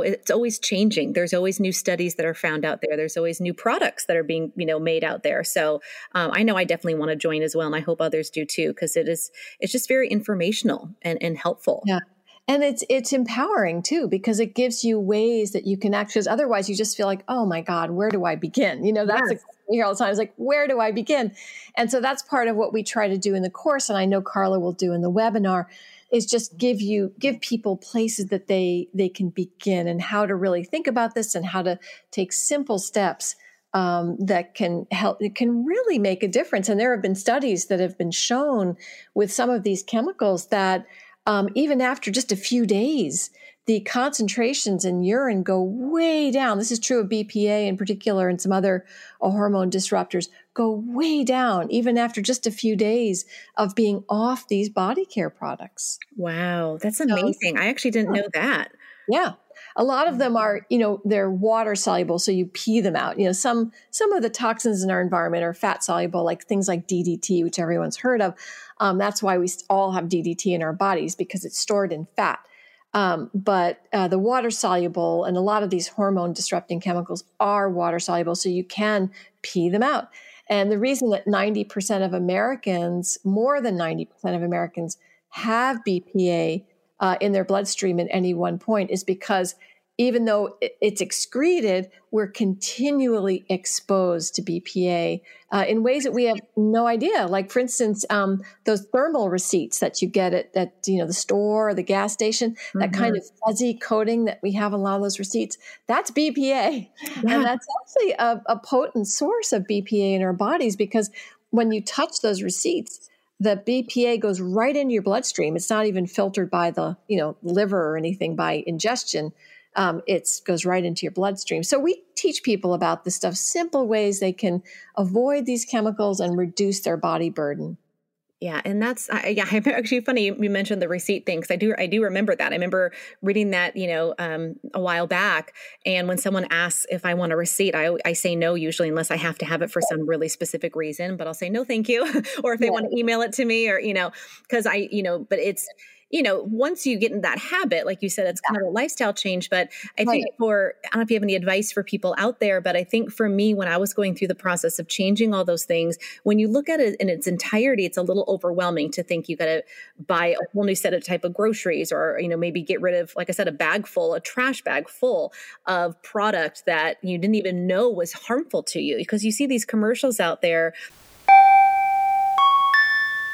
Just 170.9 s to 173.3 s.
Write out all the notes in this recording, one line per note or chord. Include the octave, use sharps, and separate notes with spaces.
G5
C#6
A6